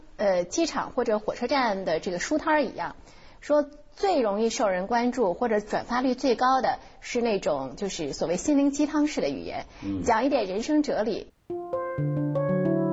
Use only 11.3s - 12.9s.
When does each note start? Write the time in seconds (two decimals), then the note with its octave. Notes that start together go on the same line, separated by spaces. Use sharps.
11.50 F4
11.73 C5
11.98 D3
12.17 D4
12.35 C#5
12.49 F#3
12.65 E4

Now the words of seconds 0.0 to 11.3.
呃机场或者火车站的这个书摊儿一样，说最容易受人关注或者转发率最高的是那种就是所谓心灵鸡汤式的语言，讲一点人生哲理。